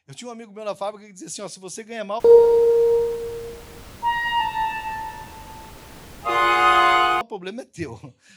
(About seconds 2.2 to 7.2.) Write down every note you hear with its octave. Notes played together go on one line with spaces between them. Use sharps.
A#4
A#5
A5
A#2 F4 G#4 F#5 C6 D#6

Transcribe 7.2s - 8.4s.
o problema é teu.